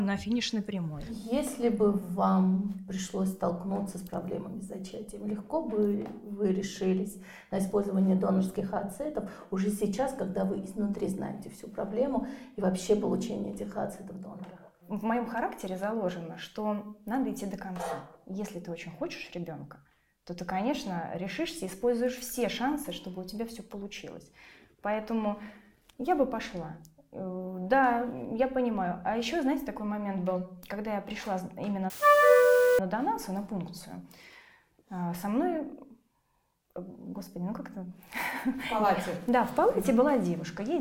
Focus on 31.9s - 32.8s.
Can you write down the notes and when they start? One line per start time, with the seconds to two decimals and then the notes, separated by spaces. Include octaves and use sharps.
32.02 D5
32.22 B4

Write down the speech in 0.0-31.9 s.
на финишной прямой. Если бы вам пришлось столкнуться с проблемами с зачатием, легко бы вы решились на использование донорских ацетов уже сейчас, когда вы изнутри знаете всю проблему и вообще получение этих ацетов донора? В моем характере заложено, что надо идти до конца. Если ты очень хочешь ребенка, то ты, конечно, решишься и используешь все шансы, чтобы у тебя все получилось. Поэтому я бы пошла. Э, Да, я понимаю. А еще, знаете, такой момент был, когда я пришла именно